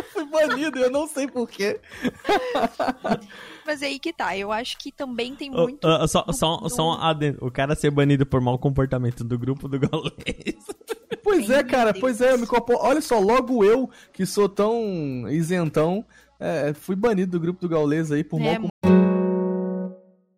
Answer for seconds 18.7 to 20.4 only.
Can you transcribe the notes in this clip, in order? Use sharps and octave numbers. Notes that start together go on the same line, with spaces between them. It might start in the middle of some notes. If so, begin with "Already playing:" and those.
F#3 G#3 F#4 B4 C5